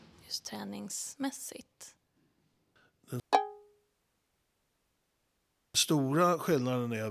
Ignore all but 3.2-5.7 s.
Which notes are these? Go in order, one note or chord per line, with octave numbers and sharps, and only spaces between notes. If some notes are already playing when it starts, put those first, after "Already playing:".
G#4 G5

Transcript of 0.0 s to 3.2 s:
just träningsmässigt? Den